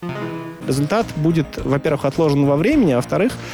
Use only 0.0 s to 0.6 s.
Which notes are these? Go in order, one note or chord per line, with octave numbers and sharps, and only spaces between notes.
F3
C3
G#3
E3